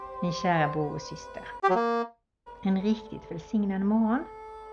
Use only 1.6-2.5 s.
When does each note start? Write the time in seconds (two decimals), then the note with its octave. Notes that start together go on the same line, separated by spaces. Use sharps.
1.63 G4
1.69 F#3
1.75 A#3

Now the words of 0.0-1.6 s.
min kära bror och syster,